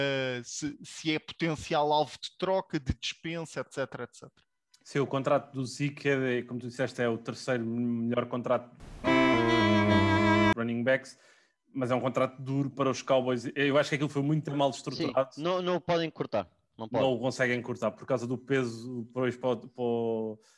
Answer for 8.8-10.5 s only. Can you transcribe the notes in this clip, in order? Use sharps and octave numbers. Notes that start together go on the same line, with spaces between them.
C3 E4
A#2
E4
G#2
G2 E4
G#2